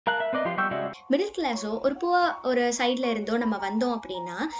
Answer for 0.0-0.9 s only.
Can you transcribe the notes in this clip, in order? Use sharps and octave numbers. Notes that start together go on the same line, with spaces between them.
A#4 F5 A5 F#6
E5
C4 B4 D5 D#5
F3 F4 G4 C6
G3 B3 G5 C#6 E6
C#3 G#3 F#4 D5 E5